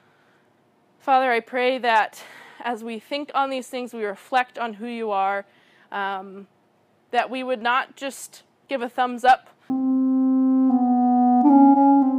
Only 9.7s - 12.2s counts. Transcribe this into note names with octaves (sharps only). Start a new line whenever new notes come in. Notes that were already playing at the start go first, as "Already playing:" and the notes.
Already playing: C4
B3
D4
C#4
C#4
C4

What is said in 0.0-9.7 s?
Father, I pray that as we think on these things, we reflect on who you are, um, that we would not just give a thumbs up